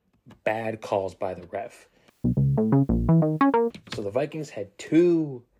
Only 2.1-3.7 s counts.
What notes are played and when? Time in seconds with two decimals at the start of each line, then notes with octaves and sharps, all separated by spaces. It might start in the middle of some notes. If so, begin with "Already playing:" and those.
2.24 B1
2.37 C#2
2.58 A2
2.72 C#3
2.89 A#1
3.09 E3
3.22 D#3
3.41 C#4
3.54 A#3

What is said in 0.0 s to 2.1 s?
bad calls by the ref.